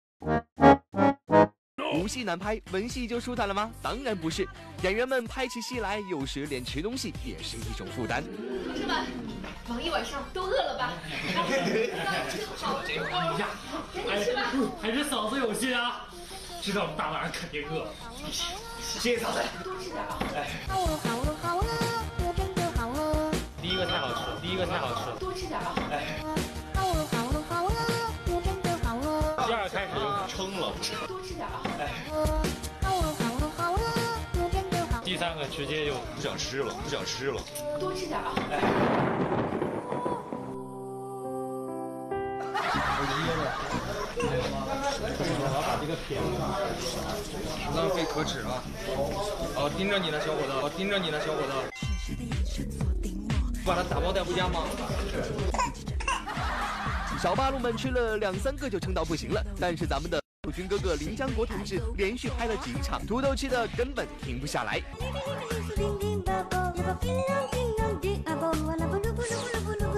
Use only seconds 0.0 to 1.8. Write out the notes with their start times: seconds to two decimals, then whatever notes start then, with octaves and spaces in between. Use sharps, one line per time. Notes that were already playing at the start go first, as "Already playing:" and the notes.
0.23 D#2 D#3 A#3
0.59 E2 D#3 A#3 C#4
0.95 G#2 G3 C#4
1.30 G#2 E3 G#3 D#4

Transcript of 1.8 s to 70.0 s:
武戏难拍，文戏就舒坦了吗？当然不是，演员们拍起戏来，有时连吃东西也是一种负担。同志们，忙一晚上都饿了吧？好，赶紧吃吧。还是嫂子有心啊。知道大晚上肯定饿，谢谢嫂子。多吃点啊！哎好饿好饿好饿，我真的好饿。第一个太好吃了，第一个太好吃了。多吃点啊！好饿好饿好饿，我真的好饿。第二开始就撑了。多吃点啊！哎好饿好饿好饿，我真的好。第三个直接就不想吃了，不想吃了。多吃点啊！哎我这个撇了，浪费可耻了。我盯着你呢，小伙子，我盯着你呢，小伙子。把它打包带回家吗？小八路们吃了两三个就撑到不行了，但是咱们的陆军哥哥林江国同志连续拍了几场，土豆吃的根本停不下来。